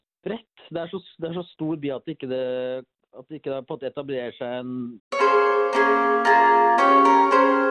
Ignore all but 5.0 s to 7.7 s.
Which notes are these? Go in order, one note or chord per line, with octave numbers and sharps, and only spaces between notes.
C#5
A#3 C#4 G#4 C5
A#3 C#4 G#4
A#3 F4 G#4
C#4 G4 C#5
A#4
C#4 G#4 C5